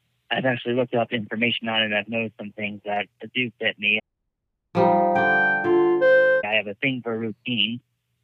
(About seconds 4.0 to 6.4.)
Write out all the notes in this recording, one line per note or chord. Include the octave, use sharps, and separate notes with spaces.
F3 G3 D#4
D3 D4 G5
D3 F4
C5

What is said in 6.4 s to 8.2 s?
I have a thing for routine.